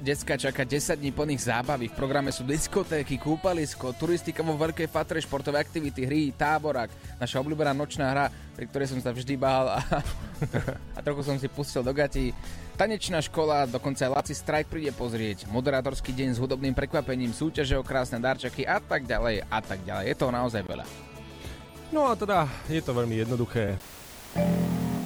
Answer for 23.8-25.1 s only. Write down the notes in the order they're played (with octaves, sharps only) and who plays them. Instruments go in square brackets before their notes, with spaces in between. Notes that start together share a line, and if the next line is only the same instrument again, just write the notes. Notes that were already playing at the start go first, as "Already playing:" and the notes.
[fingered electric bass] E1 [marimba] F3 G#3 D5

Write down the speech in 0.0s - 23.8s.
decka čaká 10 dní plných zábavy. V programe sú diskotéky, kúpalisko, turistika vo veľkej fatre, športové aktivity, hry, táborak, naša obľúbená nočná hra, pri ktorej som sa vždy bál a, a trochu som si pustil do gatí. Tanečná škola, dokonca aj Laci Strike príde pozrieť, moderátorský deň s hudobným prekvapením, súťaže o krásne darčeky a tak ďalej a tak ďalej. Je to naozaj veľa. No a teda je to veľmi jednoduché.